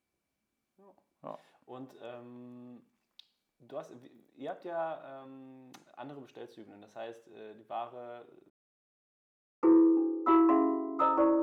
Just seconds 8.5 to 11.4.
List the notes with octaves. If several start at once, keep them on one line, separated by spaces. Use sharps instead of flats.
E4 F#4 G#4 A4 B4 C5
D4
E4 F#4 G4 F5 B5 E6
C#4 G#4 E5 F5 C6
A4 C5 D#5 A#5 D#6 E6
E4 A4 C5 D5 C#6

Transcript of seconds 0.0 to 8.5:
Ja. Ja. Und ähm, du hast, ihr habt ja ähm, andere Bestellzyklen. Das heißt, äh, die Ware